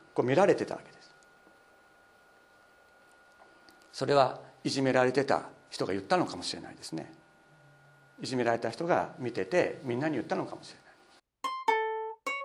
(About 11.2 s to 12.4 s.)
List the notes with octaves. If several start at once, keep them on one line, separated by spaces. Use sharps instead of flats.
C6
A4
C#5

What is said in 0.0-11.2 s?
こう見られてたわけです。それはいじめられてた人が言ったのかもしれないですね。いじめられた人が見ててみんなに言ったのかもしれない。